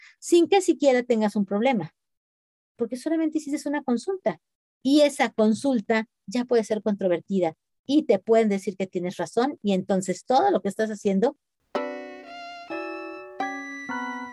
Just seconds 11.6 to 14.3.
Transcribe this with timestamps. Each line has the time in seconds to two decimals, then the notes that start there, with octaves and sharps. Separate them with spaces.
11.75 C4 D4 F#4 B4 B6
12.25 F5
12.70 E4 F#4 D5 G#5 E6
13.40 C#4 G5 D6 G#6 B6
13.89 B3 C4 A#5 B5 F#6